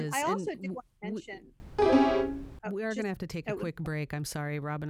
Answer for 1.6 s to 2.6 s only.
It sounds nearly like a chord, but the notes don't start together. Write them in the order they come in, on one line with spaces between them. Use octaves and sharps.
G#4 G4 E4 C4 C#4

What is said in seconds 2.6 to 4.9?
We, we are going to have to take a oh, quick break. I'm sorry, Robin.